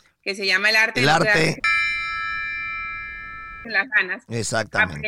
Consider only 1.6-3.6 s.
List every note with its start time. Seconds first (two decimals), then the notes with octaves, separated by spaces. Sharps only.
1.64 E6 G#6 A6 C7 D7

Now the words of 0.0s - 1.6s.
que se llama El arte El de arte.